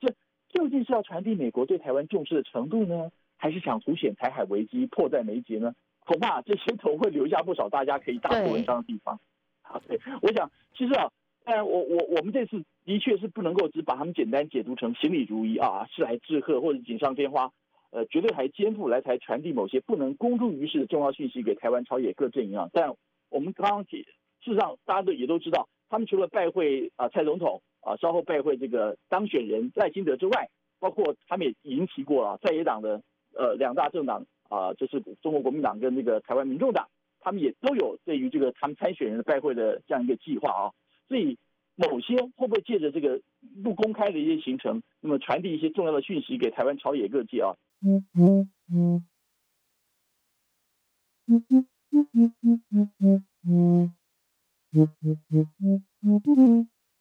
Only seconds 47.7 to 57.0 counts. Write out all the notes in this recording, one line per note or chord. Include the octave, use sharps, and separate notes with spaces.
G3
F3
G3
F3
A#3
C4
D4
A#3
A#3
G#3
G3
F3
D#3
D#3
D#3
G3
G#3
D4
C4
A#3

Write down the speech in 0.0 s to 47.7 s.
这究竟是要传递美国对台湾重视的程度呢，还是想凸显台海危机迫在眉睫呢？恐怕这些头会留下不少大家可以大做文章的地方。好，对，我想其实啊，当然我我我们这次的确是不能够只把他们简单解读成行礼如仪啊，是来致贺或者锦上添花，呃，绝对还肩负来台传递某些不能公诸于世的重要讯息给台湾朝野各阵营啊，但。我们刚刚解，事实上大家都也都知道，他们除了拜会啊蔡总统啊，稍后拜会这个当选人赖清德之外，包括他们也已经提过了，在野党的呃两大政党啊，就是中国国民党跟这个台湾民众党，他们也都有对于这个他们参选人的拜会的这样一个计划啊。所以某些会不会借着这个不公开的一些行程，那么传递一些重要的讯息给台湾朝野各界啊？